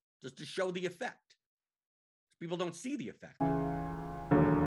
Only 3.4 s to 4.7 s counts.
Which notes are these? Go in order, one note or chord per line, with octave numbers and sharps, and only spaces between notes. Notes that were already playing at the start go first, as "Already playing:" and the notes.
Already playing: C#2 C#3 E3
E1 D#2 D3 F#3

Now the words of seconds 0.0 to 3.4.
just to show the effect. People don't see the effect.